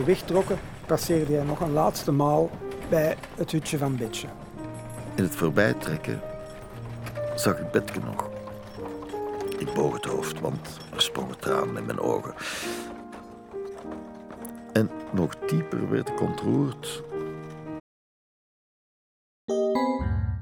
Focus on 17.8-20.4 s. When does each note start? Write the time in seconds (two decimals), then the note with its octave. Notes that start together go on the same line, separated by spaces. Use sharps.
19.48 A#3 G4 D#5
19.75 B3 C4 G#5 B5
19.99 C#2 F#2 A2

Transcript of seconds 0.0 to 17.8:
wegtrokken, passeerde hij nog een laatste maal bij het hutje van Betje. In het voorbijtrekken zag ik Betke nog. Ik boog het hoofd, want er sprongen tranen in mijn ogen. En nog dieper werd ik ontroerd